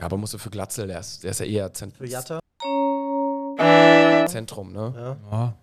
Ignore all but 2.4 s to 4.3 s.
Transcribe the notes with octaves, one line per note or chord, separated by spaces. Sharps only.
C#4 C#5 A#5
E3 D4 E4 B4 E5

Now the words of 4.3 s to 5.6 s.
Zentrum, ne? ja.